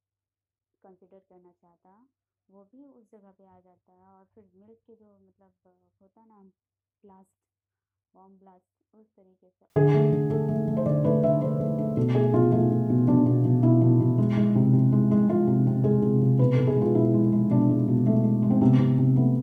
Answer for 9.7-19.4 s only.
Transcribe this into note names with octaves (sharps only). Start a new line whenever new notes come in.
D3 G#4
A3
D3
A3 A4
A3
A3
C5
D3 D5
A3 B4
D3 E5
A3 C5
A3
A3
B2 A4
A3 G#4
B2 F4
A3 F4
A3
B2
B2 D4
B2
B2
B2 E4
B2
B2
G#3
G#3
C3
C3
G#3
G#3
G#3 F4
C3
C3
G#3 G#4
C3
C3
B2 B4
B2 A4
G#4
G#3 F4
B2 E4
G#3
G#3
B2 D4
G#3
B2
G#3 A3
G#3
G#3
C4
C3 B3
C3
C3
A3 B3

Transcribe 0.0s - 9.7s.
कंसिडर करना चाहता, वो भी उस जगह पे आ जाता है और फिर मिल्क के जो मतलब होता है ना ब्लास्ट बॉम्ब ब्लास्ट उस तरीके से